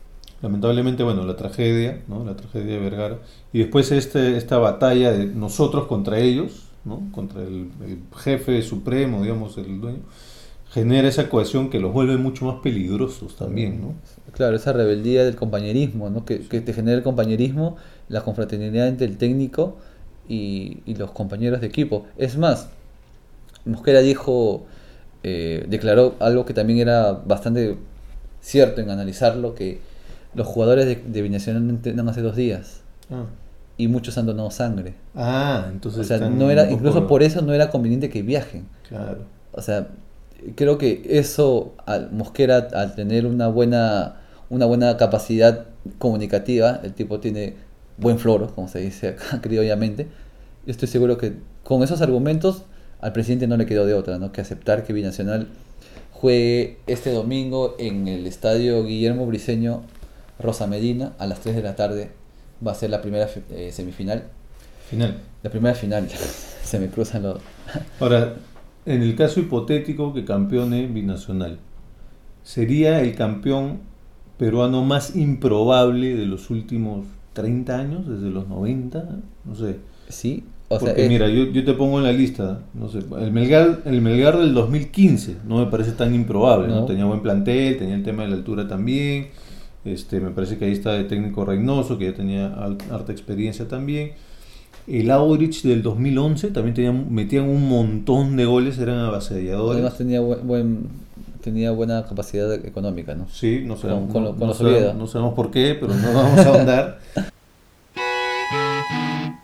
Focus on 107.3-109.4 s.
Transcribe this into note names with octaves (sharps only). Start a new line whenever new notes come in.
F#4 B4 G#5 B5
C#3 A4
D3 D#3 B3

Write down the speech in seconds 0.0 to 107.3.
lamentablemente, bueno, la tragedia, ¿no? La tragedia de Vergara, y después este, esta batalla de nosotros contra ellos, ¿no? Contra el, el jefe supremo, digamos, el dueño genera esa cohesión que los vuelve mucho más peligrosos también, ¿no? Claro, esa rebeldía del compañerismo, ¿no? Que, que te genera el compañerismo, la confraternidad entre el técnico y, los compañeros de equipo. Es más, Mosquera dijo, eh, declaró algo que también era bastante cierto en analizarlo, que los jugadores de, de Binacional entrenan hace dos días. Ah. Y muchos han donado sangre. Ah, entonces. O sea, no era, incluso por eso no era conveniente que viajen. Claro. O sea, creo que eso, al Mosquera, al tener una buena, una buena capacidad comunicativa, el tipo tiene buen floro, como se dice acá criollamente, yo estoy seguro que con esos argumentos al presidente no le quedó de otra, ¿no? que aceptar que Binacional juegue este domingo en el estadio Guillermo Briseño Rosa Medina a las 3 de la tarde. Va a ser la primera eh, semifinal. Final. La primera final. Se me cruzan los. Ahora, en el caso hipotético que campeone binacional, ¿sería el campeón peruano más improbable de los últimos 30 años, desde los 90? No sé. Sí, o sea, Porque es- mira, yo, yo te pongo en la lista, no sé, el Melgar, el Melgar del 2015 no me parece tan improbable, ¿no? No. Tenía buen plantel, tenía el tema de la altura también, este, me parece que ahí está el técnico Reynoso, que ya tenía harta experiencia también. El Aurich del 2011 también tenían, metían un montón de goles, eran avasalladores. además tenía buen, buen- tenía buena capacidad económica, ¿no? Sí, no sabemos, Con- con no- lo- con no los sabemos- Oviedo. no sabemos por qué, pero no vamos a ahondar.